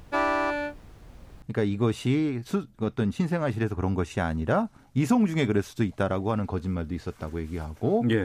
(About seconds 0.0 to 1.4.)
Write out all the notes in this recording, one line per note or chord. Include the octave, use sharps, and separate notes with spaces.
D4 E4 G4